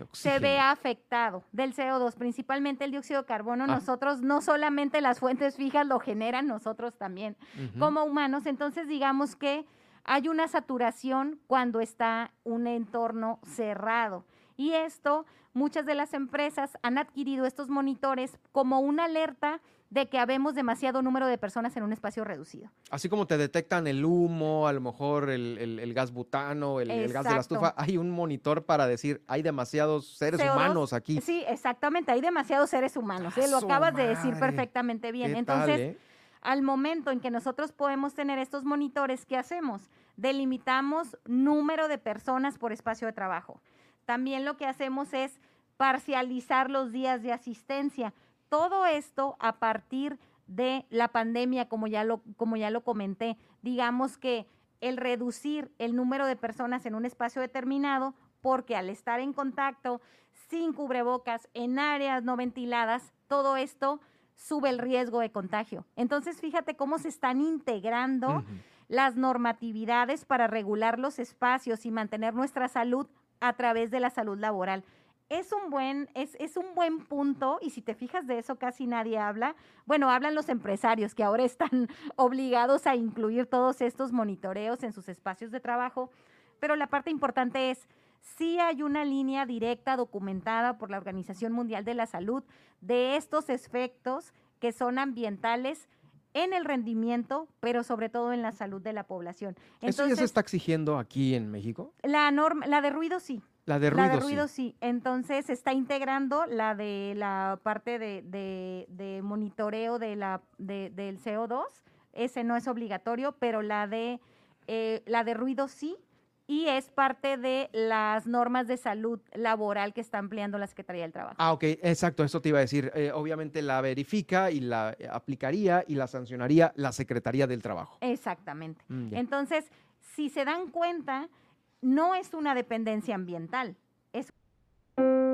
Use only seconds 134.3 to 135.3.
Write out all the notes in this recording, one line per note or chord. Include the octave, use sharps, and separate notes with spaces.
C4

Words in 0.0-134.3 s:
se ve afectado, del CO2, principalmente el dióxido de carbono. Ah. Nosotros, no solamente las fuentes fijas lo generan, nosotros también como humanos. Entonces, digamos que hay una saturación cuando está un entorno cerrado. Y esto, muchas de las empresas han adquirido estos monitores como una alerta de que habemos demasiado número de personas en un espacio reducido. Así como te detectan el humo, a lo mejor el, gas butano, el, gas de la estufa, hay un monitor para decir, hay demasiados seres humanos aquí. Sí, exactamente, hay demasiados seres humanos. ¿eh? Lo acabas de decir perfectamente bien. Entonces, eh? al momento en que nosotros podemos tener estos monitores, ¿qué hacemos? Delimitamos número de personas por espacio de trabajo. También lo que hacemos es parcializar los días de asistencia todo esto a partir de la pandemia, como ya lo, como ya lo comenté, digamos que el reducir el número de personas en un espacio determinado, porque al estar en contacto sin cubrebocas en áreas no ventiladas, todo esto sube el riesgo de contagio. Entonces, fíjate cómo se están integrando las normatividades para regular los espacios y mantener nuestra salud a través de la salud laboral es un buen, es, es, un buen punto, y si te fijas de eso casi nadie habla. Bueno, hablan los empresarios que ahora están obligados a incluir todos estos monitoreos en sus espacios de trabajo, pero la parte importante es, si hay una línea directa documentada por la Organización Mundial de la Salud de estos efectos que son ambientales en el rendimiento, pero sobre todo en la salud de la población. ¿Eso ya se está exigiendo aquí en México? La norma, la de ruido sí. La de ruido, la de ruido sí. Entonces está integrando la de la parte de, monitoreo de la, del CO2. Ese no es obligatorio, pero la de, eh, la de ruido sí. Y es parte de las normas de salud laboral que está ampliando la Secretaría del Trabajo. Ah, ok, exacto, eso te iba a decir. Eh, obviamente la verifica y la aplicaría y la sancionaría la Secretaría del Trabajo. Exactamente. Mm, Entonces, si se dan cuenta, no es una dependencia ambiental, es